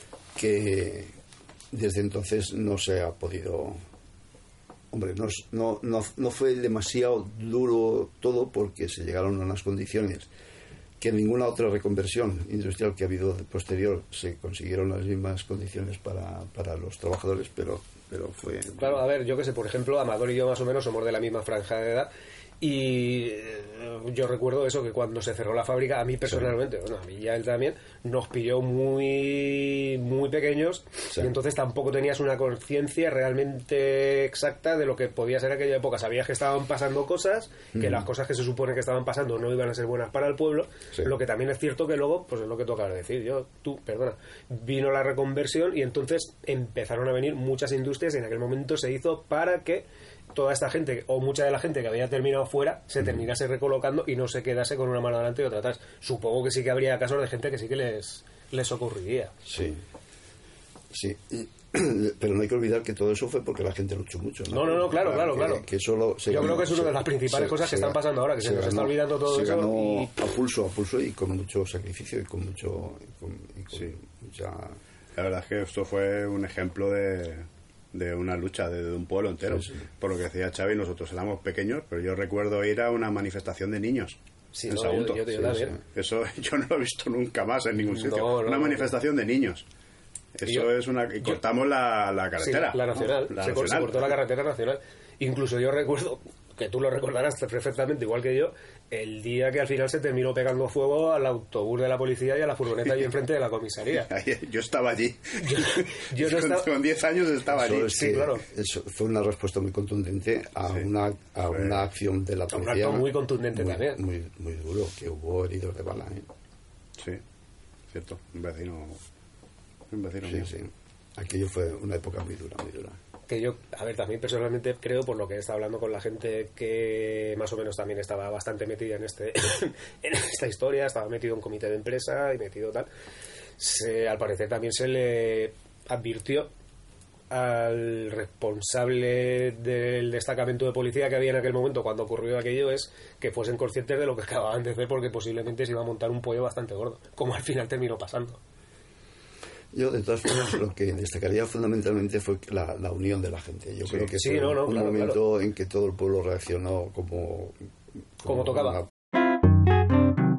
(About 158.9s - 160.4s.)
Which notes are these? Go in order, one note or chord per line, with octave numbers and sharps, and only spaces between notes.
C4 E4 F4
F#2 D#3
F#4 G#4
C3 C4 D4
C3 D#3 F#3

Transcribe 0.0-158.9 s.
que desde entonces no se ha podido Hombre, no, no, no, no fue demasiado duro todo porque se llegaron a unas condiciones que ninguna otra reconversión industrial que ha habido posterior se consiguieron las mismas condiciones para, para los trabajadores, pero, pero fue... Claro, a ver, yo que sé, por ejemplo, Amador y yo más o menos somos de la misma franja de edad y eh, yo recuerdo eso, que cuando se cerró la fábrica, a mí personalmente, bueno, a mí y a él también, nos pilló muy, muy pequeños Sí. y entonces tampoco tenías una conciencia realmente exacta de lo que podía ser aquella época. Sabías que estaban pasando cosas, que las cosas que se supone que estaban pasando no iban a ser buenas para el pueblo, Sí. lo que también es cierto que luego, pues es lo que tú acabas de decir, yo, tú, perdona, vino la reconversión y entonces empezaron a venir muchas industrias y en aquel momento se hizo para que toda esta gente, o mucha de la gente que había terminado fuera, se terminase recolocando y no se quedase con una mano adelante y otra atrás. Supongo que sí que habría casos de gente que sí que les, les ocurriría. Sí. Sí. Y- pero no hay que olvidar que todo eso fue porque la gente luchó mucho. No, no, no, claro, claro, que, claro. que solo se Yo ganó- creo que es una de las principales cosas que están pasando ahora, que se nos está olvidando todo se eso ganó y- a pulso, a pulso y con mucho sacrificio y con mucho... y con- y con Sí. mucha- La verdad es que esto fue un ejemplo de, de una lucha de, de un pueblo entero. Sí, sí. Por lo que decía Xavi, nosotros éramos pequeños, pero yo recuerdo ir a una manifestación de niños Sí, en no, Sagunto. yo- sí. Eso yo no lo he visto nunca más en ningún sitio. No, no, una manifestación de niños. Eso Yo- es una... Y cortamos la, la carretera. la nacional. La se, cor- se nacional. cortó la carretera nacional. Incluso yo recuerdo, que tú lo recordarás perfectamente, igual que yo, el día que al final se terminó pegando fuego al autobús de la policía y a la furgoneta allí enfrente de la comisaría. Ahí- Yo estaba allí. Yo, yo no Con- estaba... Con 10 años estaba Eso allí. es Sí, claro. eso fue una respuesta muy contundente a, Sí. una, a Fue- una acción de la un policía. acto muy contundente muy- también. Muy, muy duro, que hubo heridos de bala. ¿eh? Sí, cierto. Un vecino... Un vecino Sí, mío. sí. Aquello fue una época muy dura, muy dura. que yo, a ver, también personalmente creo, por lo que he estado hablando con la gente que más o menos también estaba bastante metida en este en esta historia, estaba metido en comité de empresa y metido tal, se, al parecer también se le advirtió al responsable del destacamento de policía que había en aquel momento cuando ocurrió aquello es que fuesen conscientes de lo que acababan de hacer porque posiblemente se iba a montar un pollo bastante gordo, como al final terminó pasando. Yo, de todas formas, lo que destacaría fundamentalmente fue la, la unión de la gente. Yo creo que Sí, fue no, no, un claro, momento claro. en que todo el pueblo reaccionó como... Como tocaba.